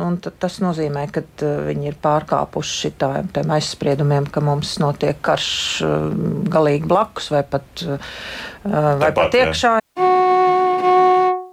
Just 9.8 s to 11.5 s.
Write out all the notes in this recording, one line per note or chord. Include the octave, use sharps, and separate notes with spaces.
F#4
F#4